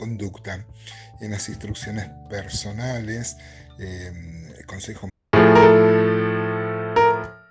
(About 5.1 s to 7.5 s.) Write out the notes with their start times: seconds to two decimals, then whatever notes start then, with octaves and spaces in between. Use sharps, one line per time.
5.33 A2 F3 A3 G#4
5.55 A#4
5.62 A4
6.96 A#4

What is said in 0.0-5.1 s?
conducta en las instrucciones personales, em, consejos